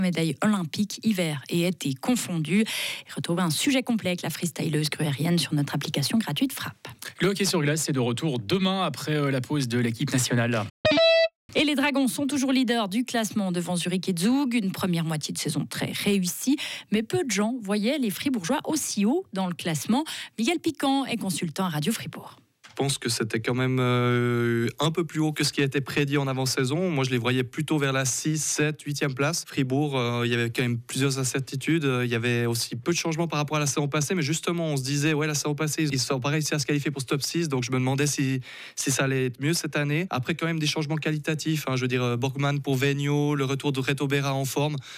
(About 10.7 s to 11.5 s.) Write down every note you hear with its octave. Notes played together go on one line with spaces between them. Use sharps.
D#5
D4
E5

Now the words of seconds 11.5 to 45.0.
Et les Dragons sont toujours leaders du classement devant Zurich et Zug. Une première moitié de saison très réussie, mais peu de gens voyaient les Fribourgeois aussi haut dans le classement. Miguel Piquant est consultant à Radio Fribourg. Je pense que c'était quand même euh, un peu plus haut que ce qui été prédit en avant-saison. Moi, je les voyais plutôt vers la 6, 7, 8e place. Fribourg, euh, il y avait quand même plusieurs incertitudes. Il y avait aussi peu de changements par rapport à la saison passée. Mais justement, on se disait, ouais, la saison passée, ils sont pas réussi à se qualifier pour ce top 6. Donc, je me demandais si, ça allait être mieux cette année. Après, quand même des changements qualitatifs. Hein. je veux dire, euh, Borgman pour Venio, le retour de Reto Berra en forme.